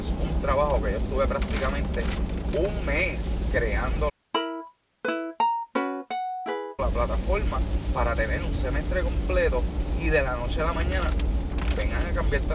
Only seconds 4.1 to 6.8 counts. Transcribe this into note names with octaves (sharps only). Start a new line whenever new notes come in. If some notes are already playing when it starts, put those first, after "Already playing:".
E4 A#4 B5
E4 B4
A#5
C#4 F#4 B4
F#5
E4 G#4 B4